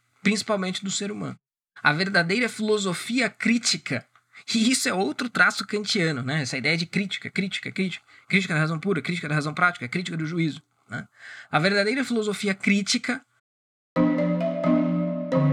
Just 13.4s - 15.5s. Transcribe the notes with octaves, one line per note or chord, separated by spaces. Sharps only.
F3 B3 D4 C5
D5
E5
F3 B3 D4 D5
D3 F3 C4 C5